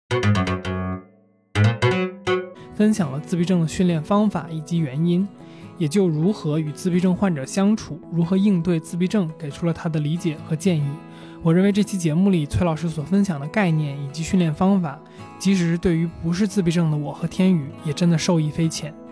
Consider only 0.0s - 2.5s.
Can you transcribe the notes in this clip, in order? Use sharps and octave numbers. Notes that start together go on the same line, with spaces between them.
B2
G#2
F#2
F#2
F#2
G#2
A#2
B2
F#3
F#3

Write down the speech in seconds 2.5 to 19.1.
分享了自闭症的训练方法以及原因，也就如何与自闭症患者相处，如何应对自闭症，给出了他的理解和建议。我认为这期节目里崔老师所分享的概念以及训练方法，即使是对于不是自闭症的我和天宇，也真的受益匪浅。